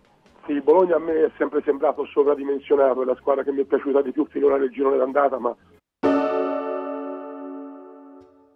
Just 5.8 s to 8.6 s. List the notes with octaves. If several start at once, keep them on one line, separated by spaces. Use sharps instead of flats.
C#4 F#4 A4 D5 D#5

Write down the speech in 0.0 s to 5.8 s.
Sì, il Bologna a me è sempre sembrato sovradimensionato, è la squadra che mi è piaciuta di più finora nel girone d'andata, ma